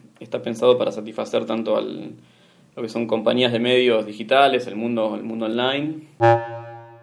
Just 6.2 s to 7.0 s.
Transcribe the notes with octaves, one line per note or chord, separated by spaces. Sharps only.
A#2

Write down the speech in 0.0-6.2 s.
está pensado para satisfacer tanto al lo que son compañías de medios digitales, el mundo, el mundo online,